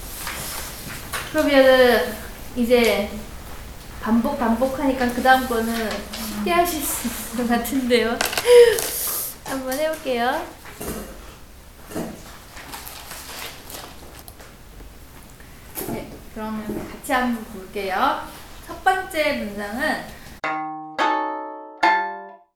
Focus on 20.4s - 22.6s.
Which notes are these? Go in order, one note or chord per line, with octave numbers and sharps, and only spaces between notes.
D#3
C#4 D#4 F#4 A4
G3 F4 A5